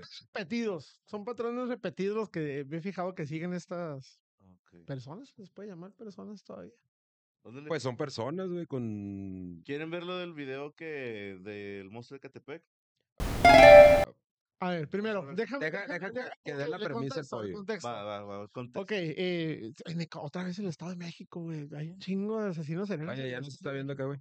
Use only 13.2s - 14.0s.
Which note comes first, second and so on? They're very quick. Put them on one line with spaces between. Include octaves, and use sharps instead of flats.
F5 G#5 E5 G5 D5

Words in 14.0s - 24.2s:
A ver, primero, déjame. Deja- deja que- que dé la el contexto. Va, va, va. contexto. Ok, eh, en el- otra vez el Estado de México, güey. Hay un chingo de asesinos seriales. Vaya, ya no se está viendo acá, güey.